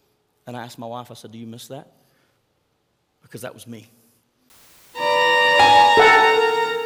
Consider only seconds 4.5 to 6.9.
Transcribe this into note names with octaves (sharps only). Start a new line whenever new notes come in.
B4 D5 A#5
G#5
A4 F#5 G5
A#4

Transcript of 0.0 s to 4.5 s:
And I asked my wife, I said, Do you miss that? Because that was me